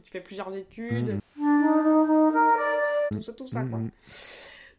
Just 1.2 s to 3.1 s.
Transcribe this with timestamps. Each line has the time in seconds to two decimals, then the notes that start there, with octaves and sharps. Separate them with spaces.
1.36 D4
1.59 D#4
1.83 D#4
2.06 D#4
2.31 A#4
2.55 D5
2.78 D5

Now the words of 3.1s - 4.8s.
tout ça, tout ça, quoi. Mm-hmm.